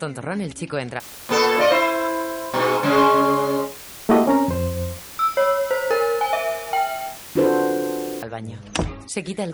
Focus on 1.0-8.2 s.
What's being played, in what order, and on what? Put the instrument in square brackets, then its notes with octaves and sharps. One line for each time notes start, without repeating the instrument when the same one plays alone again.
[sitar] A#2 B3 A4
F4 D5 D#5
E4 C5
G#2 B2
C#3 G#3 C#4
[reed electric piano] A3 A#3 E4 F#4 G4 D#5
C4 C#4 A#4 A#5
F2 C5
[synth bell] E6
C#5
C5
A#4
G#5
E5
G5
[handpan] D4 F4 F#4 A4 B4 C5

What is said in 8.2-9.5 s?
al baño. Se quita el